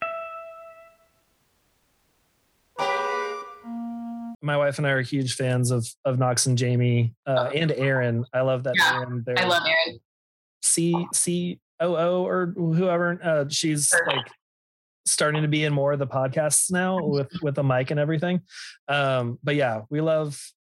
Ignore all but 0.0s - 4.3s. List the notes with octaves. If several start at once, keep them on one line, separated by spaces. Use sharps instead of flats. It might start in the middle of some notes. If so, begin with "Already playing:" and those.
E5
G#3 A#3 G4 B4 C#5 G5 A#5 D6
A#3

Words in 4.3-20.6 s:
My wife and I are huge fans of of Knox and Jamie uh, oh. and Erin. I love that. Yeah, Erin, I love Erin. C C O O or whoever. Uh, she's Perfect. like starting to be in more of the podcasts now with with a mic and everything. Um, but yeah, we love